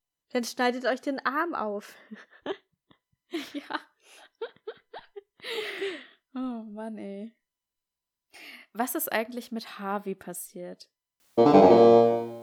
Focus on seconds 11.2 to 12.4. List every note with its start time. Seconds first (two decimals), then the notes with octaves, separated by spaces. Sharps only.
11.37 A#2
11.45 D3
11.53 G2
11.61 F#2
11.69 A#2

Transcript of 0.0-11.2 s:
Dann schneidet euch den Arm auf. Ja. oh Mann, ey. Was ist eigentlich mit Harvey passiert?